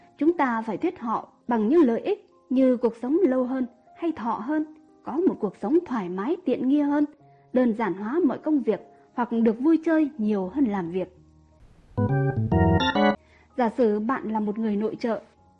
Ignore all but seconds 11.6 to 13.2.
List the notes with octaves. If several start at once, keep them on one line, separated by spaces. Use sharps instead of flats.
G#2 B3
C#3 G4
A2
E2 G2 E3 F#3 A#4
C4 A5 F6 A6 A#6
G#3 D4 C#5 F#5 B5